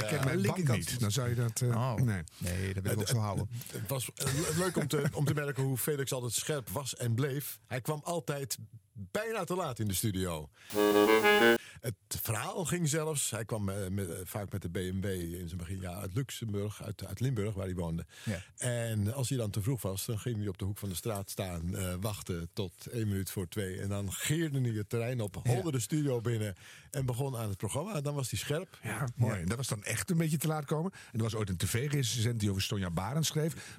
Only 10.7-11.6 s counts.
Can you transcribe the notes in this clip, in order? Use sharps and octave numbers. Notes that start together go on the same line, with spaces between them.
G#2
G#2
A2
G#3
A#2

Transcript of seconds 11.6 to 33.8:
Het verhaal ging zelfs. Hij kwam eh, met, eh, vaak met de BMW in zijn begin ja, uit Luxemburg, uit, uit Limburg, waar hij woonde. Ja. En als hij dan te vroeg was, dan ging hij op de hoek van de straat staan, eh, wachten tot één minuut voor twee. En dan geerde hij het terrein op, holde de studio binnen en begon aan het programma. En dan was hij scherp. Ja, mooi. Dat was dan echt een beetje te laat komen. En er was ooit een tv-recensent die over Sonja Barend schreef.